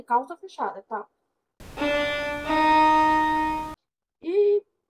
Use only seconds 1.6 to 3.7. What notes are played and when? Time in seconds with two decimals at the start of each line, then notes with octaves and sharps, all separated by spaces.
1.78 D4
2.47 D#4